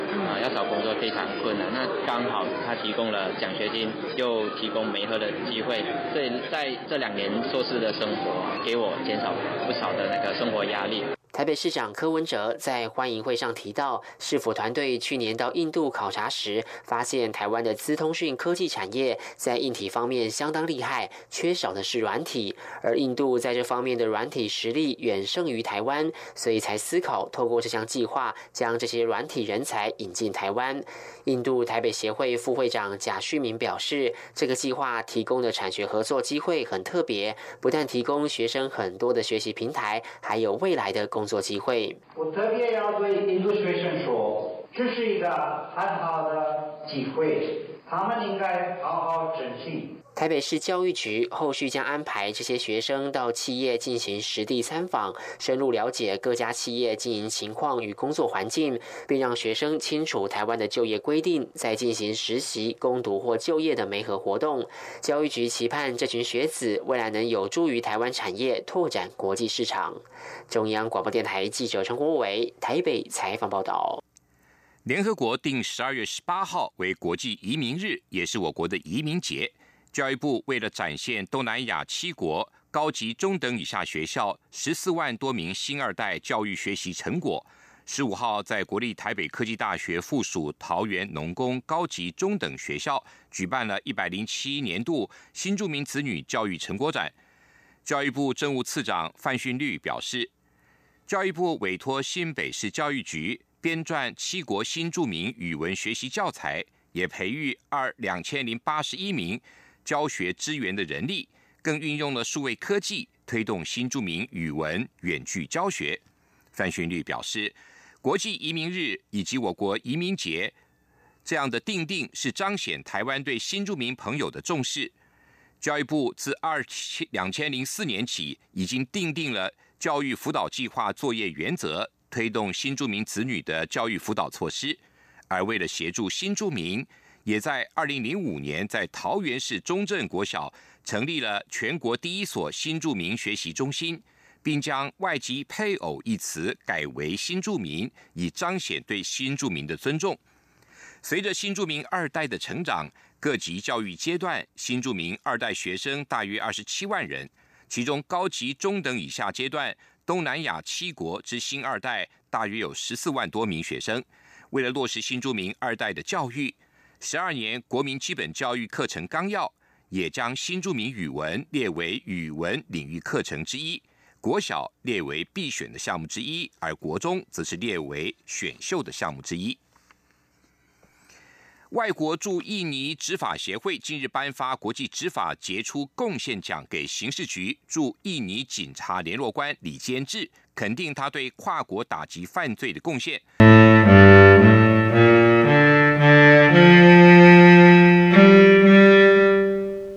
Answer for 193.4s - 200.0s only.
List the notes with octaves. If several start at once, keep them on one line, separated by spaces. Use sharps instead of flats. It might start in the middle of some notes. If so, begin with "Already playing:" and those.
Already playing: A2
G2
A2
A#2
D3
D3
F3
G3
G3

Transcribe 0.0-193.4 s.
啊，要找工作非常困难。那刚好他提供了奖学金，又提供媒合的机会，所以在这两年硕士的生活，给我减少不少的那个生活压力。台北市长柯文哲在欢迎会上提到，市府团队去年到印度考察时，发现台湾的资通讯科技产业在硬体方面相当厉害，缺少的是软体，而印度在这方面的软体实力远胜于台湾，所以才思考透过这项计划，将这些软体人才引进台湾。印度台北协会副会长贾旭明表示，这个计划提供的产学合作机会很特别，不但提供学生很多的学习平台，还有未来的工。工作机会。我特别要对印度学生说，这是一个很好的机会，他们应该好好珍惜。台北市教育局后续将安排这些学生到企业进行实地参访，深入了解各家企业经营情况与工作环境，并让学生清楚台湾的就业规定，再进行实习、攻读或就业的媒合活动。教育局期盼这群学子未来能有助于台湾产业拓展国际市场。中央广播电台记者陈国伟台北采访报道。联合国定十二月十八号为国际移民日，也是我国的移民节。教育部为了展现东南亚七国高级中等以下学校十四万多名新二代教育学习成果，十五号在国立台北科技大学附属桃园农工高级中等学校举办了一百零七年度新住民子女教育成果展。教育部政务次长范训律表示，教育部委托新北市教育局编撰七国新住民语文学习教材，也培育二两千零八十一名。教学资源的人力，更运用了数位科技推动新著名语文远距教学。范训律表示，国际移民日以及我国移民节这样的定定，是彰显台湾对新住民朋友的重视。教育部自二千两千零四年起，已经定定了教育辅导计划作业原则，推动新住民子女的教育辅导措施。而为了协助新住民，也在二零零五年，在桃园市中正国小成立了全国第一所新住民学习中心，并将外籍配偶一词改为新住民，以彰显对新住民的尊重。随着新住民二代的成长，各级教育阶段新住民二代学生大约二十七万人，其中高级中等以下阶段东南亚七国之新二代大约有十四万多名学生。为了落实新住民二代的教育。十二年国民基本教育课程纲要也将新著名语文列为语文领域课程之一，国小列为必选的项目之一，而国中则是列为选秀的项目之一。外国驻印尼执法协会近日颁发国际执法杰出贡献奖给刑事局驻印尼警察联络官李坚志，肯定他对跨国打击犯罪的贡献。